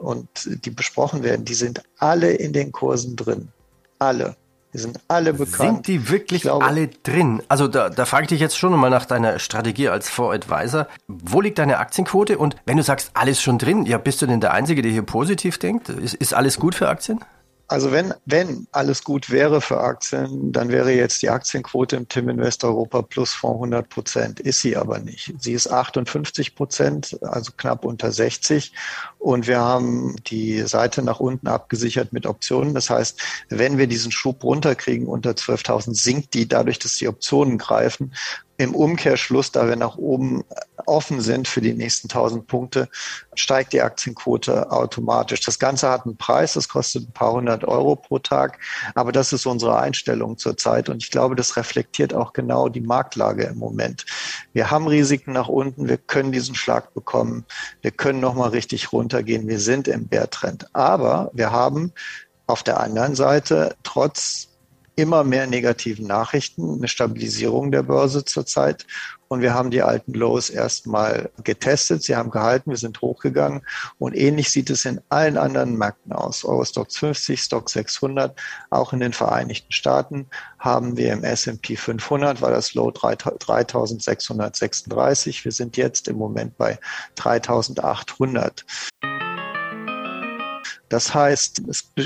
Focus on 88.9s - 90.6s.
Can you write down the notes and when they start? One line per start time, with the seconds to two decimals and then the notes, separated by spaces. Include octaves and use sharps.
89.03 C#3 D#5
89.20 F3 A4
89.37 G#3 C#5
89.54 E3 D5
89.72 A3
89.88 C4 D#5
90.05 F#3 E5
90.22 A#3 D#5
90.39 C#4 D#5